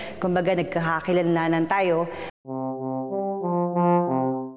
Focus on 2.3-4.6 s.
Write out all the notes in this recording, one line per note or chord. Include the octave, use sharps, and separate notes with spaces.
C3
C3
G3
F3
F3
C3